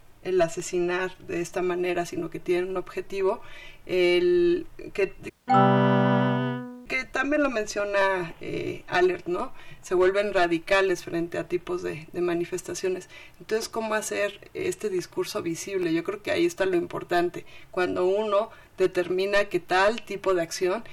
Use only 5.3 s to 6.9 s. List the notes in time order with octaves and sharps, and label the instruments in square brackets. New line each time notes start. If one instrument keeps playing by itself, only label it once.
[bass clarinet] C3 [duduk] G3 [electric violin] B3 [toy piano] G5 E6